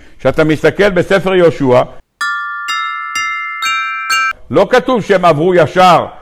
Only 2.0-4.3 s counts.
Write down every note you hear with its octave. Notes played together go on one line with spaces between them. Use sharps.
D6 F6 A6
E6 A6 C7 F7
E6 A6 C7 F7
E6 G6 D7 F7
E6 G6 D7 F7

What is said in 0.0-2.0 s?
כשאתה מסתכל בספר יהושע,